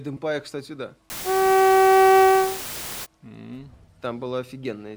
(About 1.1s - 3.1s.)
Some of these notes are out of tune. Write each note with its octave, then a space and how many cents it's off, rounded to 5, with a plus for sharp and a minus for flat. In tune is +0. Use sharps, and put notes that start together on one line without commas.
G4 -45